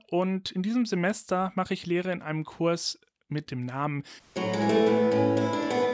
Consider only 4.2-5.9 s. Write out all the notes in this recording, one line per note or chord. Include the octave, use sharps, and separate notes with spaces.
A2 F#3
G#3
E3
A3
A2 B3
A2 C#4
A2 E4
D4
E3
B3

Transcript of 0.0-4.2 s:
und in diesem Semester mache ich Lehre in einem Kurs mit dem Namen